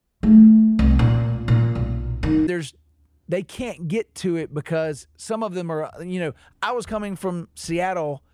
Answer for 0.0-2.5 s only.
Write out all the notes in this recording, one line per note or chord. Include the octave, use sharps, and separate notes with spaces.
A3
C2
A#2
A#2
B1
D#3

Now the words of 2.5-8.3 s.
there's they can't get to it because some of them are, you know, I was coming from Seattle.